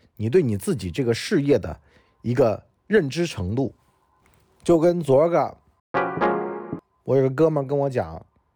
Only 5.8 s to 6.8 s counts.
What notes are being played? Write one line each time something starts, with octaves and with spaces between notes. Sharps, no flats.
F3 C#4 F#4 G4 B4
F3 F#3 G#3 A#3 C#4 F4